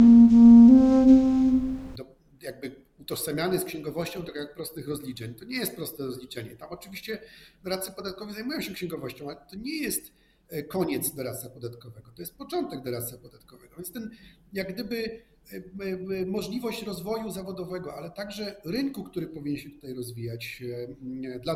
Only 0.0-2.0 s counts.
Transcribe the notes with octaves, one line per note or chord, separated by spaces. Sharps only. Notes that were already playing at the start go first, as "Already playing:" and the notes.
Already playing: A#3
A#3
C4
C4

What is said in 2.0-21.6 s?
jakby utożsamiany z księgowością, tak jak prostych rozliczeń. To nie jest proste rozliczenie. Tam oczywiście doradcy podatkowi zajmują się księgowością, ale to nie jest e, koniec doradztwa podatkowego, to jest początek doradztwa podatkowego. Więc ten jak gdyby e, możliwość rozwoju zawodowego, ale także rynku, który powinien się tutaj rozwijać dla